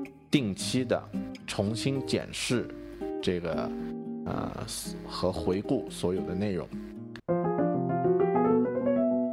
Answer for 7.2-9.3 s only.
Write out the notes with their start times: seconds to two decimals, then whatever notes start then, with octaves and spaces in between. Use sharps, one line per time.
7.28 F3 C5
7.44 F3 G#4
7.58 F3 D4
7.74 C3
7.89 F3 F4
8.04 F3 F#4
8.20 F3 G4
8.34 B2 G#4
8.44 A4
8.50 B2
8.65 B2 B4
8.75 C5
8.81 B2
8.86 C#5
8.96 B2 E5
9.11 B2